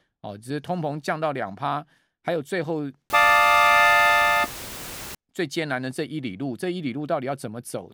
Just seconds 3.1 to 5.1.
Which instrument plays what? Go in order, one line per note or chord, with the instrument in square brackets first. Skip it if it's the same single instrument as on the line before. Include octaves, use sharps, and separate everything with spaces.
[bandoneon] D5 F5 A5 D6 D#6